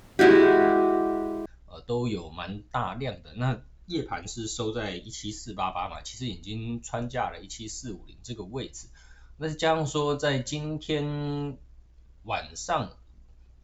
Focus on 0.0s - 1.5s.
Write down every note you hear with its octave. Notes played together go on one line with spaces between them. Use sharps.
G#3 E4 F#4 G4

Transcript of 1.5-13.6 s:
呃都有蛮大量的。那夜盘是收在一七四八八嘛，其实已经穿价了一七四五零这个位置。那加上说在今天晚上。